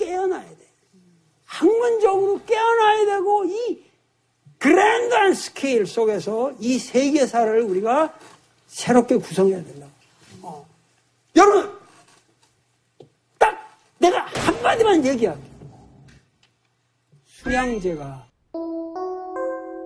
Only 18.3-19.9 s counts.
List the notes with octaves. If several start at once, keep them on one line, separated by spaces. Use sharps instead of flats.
E4
F#4
C5